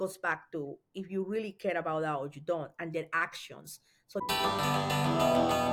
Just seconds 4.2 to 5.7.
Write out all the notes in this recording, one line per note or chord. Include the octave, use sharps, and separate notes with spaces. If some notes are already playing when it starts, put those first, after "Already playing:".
Already playing: B5
A3 G4 B4
G2 D6
D3 B3
G2
D3 B3
E2 B5
E5
B2 B3 G5
E2 G5
B2 B3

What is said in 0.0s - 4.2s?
goes back to if you really care about that or you don't and then actions so